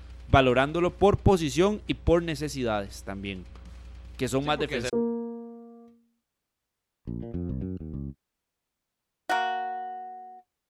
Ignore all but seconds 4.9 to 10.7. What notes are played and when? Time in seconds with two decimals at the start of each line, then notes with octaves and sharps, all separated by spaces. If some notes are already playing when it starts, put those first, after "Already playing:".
4.93 A#3
7.07 A#1
7.23 A#2
7.34 F2
7.49 C2
7.61 F#2
7.80 D#2
7.94 C#2
9.29 A#3 F#4